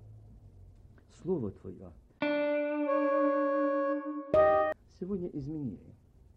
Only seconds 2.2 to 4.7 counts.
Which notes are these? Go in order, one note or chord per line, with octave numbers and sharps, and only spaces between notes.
D4
C#5
G4 D#5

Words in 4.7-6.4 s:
сегодня изменили.